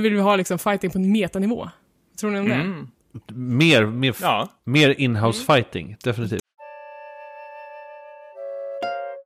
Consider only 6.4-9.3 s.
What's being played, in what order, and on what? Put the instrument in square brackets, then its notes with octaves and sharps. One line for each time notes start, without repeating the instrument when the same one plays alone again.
[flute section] C#5 D5 A5
[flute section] G4 E5 [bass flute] C#5
[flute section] G4 A#4 C5 [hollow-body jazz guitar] F5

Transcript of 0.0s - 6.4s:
vill vi ha liksom fighting på en metanivå. Vad tror ni om det? Mm. Mer, mer, Ja. mer in-house fighting, definitivt.